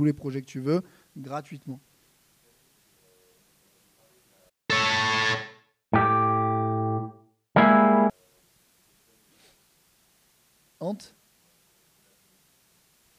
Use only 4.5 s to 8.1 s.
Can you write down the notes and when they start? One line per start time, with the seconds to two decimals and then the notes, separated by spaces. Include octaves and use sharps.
4.70 A4 C#5
5.93 A2 G4
7.56 G3 G#3 A#3 E4 G#4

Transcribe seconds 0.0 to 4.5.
les projets que tu veux gratuitement.